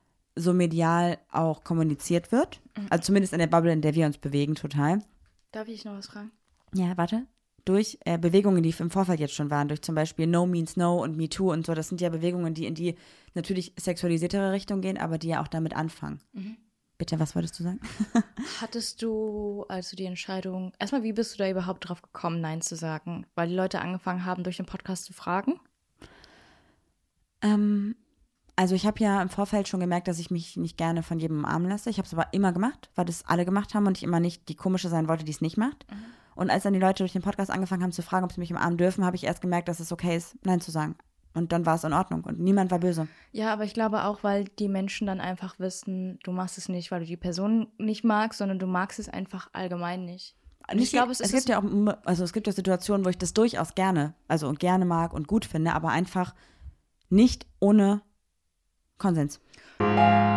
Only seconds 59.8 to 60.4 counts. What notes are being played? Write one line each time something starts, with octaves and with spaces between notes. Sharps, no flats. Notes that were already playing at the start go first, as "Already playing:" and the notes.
Already playing: G#2 F3 G#3
F5 G#5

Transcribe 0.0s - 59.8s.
so medial auch kommuniziert wird. Also zumindest in der Bubble, in der wir uns bewegen, total. Darf ich noch was fragen? Ja, warte. Durch äh, Bewegungen, die im Vorfeld jetzt schon waren, durch zum Beispiel No Means No und Me Too und so, das sind ja Bewegungen, die in die natürlich sexualisiertere Richtung gehen, aber die ja auch damit anfangen. Bitte, was wolltest du sagen? Hattest du also die Entscheidung, erstmal, wie bist du da überhaupt drauf gekommen, Nein zu sagen? Weil die Leute angefangen haben, durch den Podcast zu fragen? Ähm, also ich habe ja im Vorfeld schon gemerkt, dass ich mich nicht gerne von jedem umarmen lasse. Ich habe es aber immer gemacht, weil das alle gemacht haben und ich immer nicht die komische sein wollte, die es nicht macht. Und als dann die Leute durch den Podcast angefangen haben zu fragen, ob sie mich umarmen dürfen, habe ich erst gemerkt, dass es okay ist, Nein zu sagen. Und dann war es in Ordnung und niemand war böse. Ja, aber ich glaube auch, weil die Menschen dann einfach wissen, du machst es nicht, weil du die Person nicht magst, sondern du magst es einfach allgemein nicht. Und ich glaube, es, es gibt ja auch, also es gibt ja Situationen, wo ich das durchaus gerne, also gerne mag und gut finde, aber einfach nicht ohne Konsens.